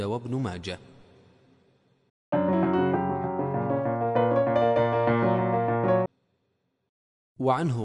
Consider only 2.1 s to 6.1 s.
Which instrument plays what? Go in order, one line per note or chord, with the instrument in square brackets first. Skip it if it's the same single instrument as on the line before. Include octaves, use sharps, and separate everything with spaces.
[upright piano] F#2 D4
F#3 E4
F#2
C#3 F#4
F#2 G4
F#3
F#2
C#3
A#2
C#4
A#2
A#3
A#2 B4
C#4 C#5
A#2
D5
A#3
A#2 D5
A#3
A#2
F#3
A#2
A#3
A#2
F#3 C#5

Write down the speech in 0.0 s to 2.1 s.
وابن ماجه.